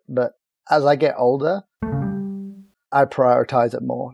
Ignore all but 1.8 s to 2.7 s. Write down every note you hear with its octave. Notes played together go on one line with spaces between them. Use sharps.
A3
C#3
G3